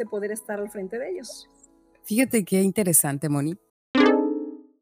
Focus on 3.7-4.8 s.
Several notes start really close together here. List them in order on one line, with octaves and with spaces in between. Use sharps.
C4 D4 G#4 D#4 A4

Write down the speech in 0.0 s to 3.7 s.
de poder estar al frente de ellos. Fíjate qué interesante, Moni.